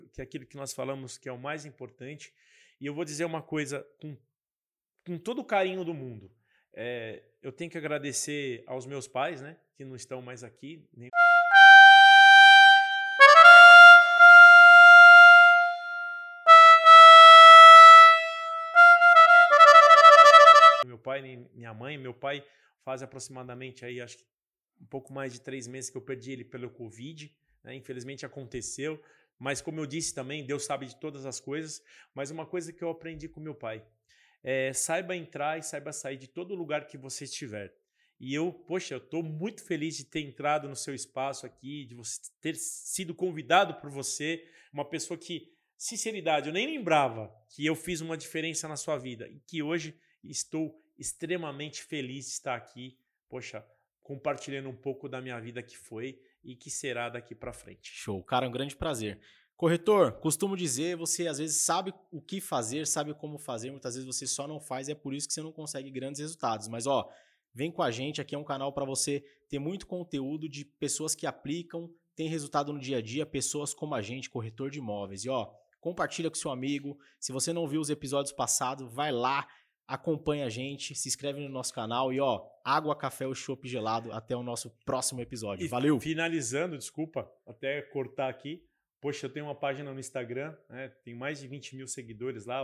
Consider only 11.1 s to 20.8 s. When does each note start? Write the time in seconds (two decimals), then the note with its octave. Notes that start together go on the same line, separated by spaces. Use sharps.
11.16 F5
11.53 G5
13.20 C#5
13.27 D5
13.35 E5
13.44 F5
14.20 F5
16.48 E5
16.86 E5
18.76 F5
19.01 F5
19.15 E5
19.27 F5
19.51 D5
19.59 E5
19.66 D5
19.74 E5
19.81 D5
19.88 E5
19.96 D5
20.02 E5
20.11 D5
20.17 E5
20.24 D5
20.32 E5
20.39 D5
20.46 E5
20.54 D5
20.60 E5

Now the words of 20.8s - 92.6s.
o meu pai, nem minha mãe. Meu pai faz aproximadamente aí, acho que um pouco mais de três meses que eu perdi ele pelo Covid. Né, infelizmente aconteceu, mas como eu disse também, Deus sabe de todas as coisas. Mas uma coisa que eu aprendi com meu pai, é, saiba entrar e saiba sair de todo lugar que você estiver. E eu, poxa, eu estou muito feliz de ter entrado no seu espaço aqui, de você ter sido convidado por você, uma pessoa que, sinceridade, eu nem lembrava que eu fiz uma diferença na sua vida e que hoje estou extremamente feliz de estar aqui, poxa, compartilhando um pouco da minha vida que foi e que será daqui para frente. Show, cara, é um grande prazer. Corretor, costumo dizer, você às vezes sabe o que fazer, sabe como fazer, muitas vezes você só não faz, é por isso que você não consegue grandes resultados. Mas ó, vem com a gente, aqui é um canal para você ter muito conteúdo de pessoas que aplicam, tem resultado no dia a dia, pessoas como a gente, corretor de imóveis. E ó, compartilha com seu amigo. Se você não viu os episódios passados, vai lá, acompanha a gente, se inscreve no nosso canal e ó, água, café ou chopp gelado até o nosso próximo episódio. E Valeu. Finalizando, desculpa, até cortar aqui. Poxa, eu tenho uma página no Instagram, né? tem mais de 20 mil seguidores lá.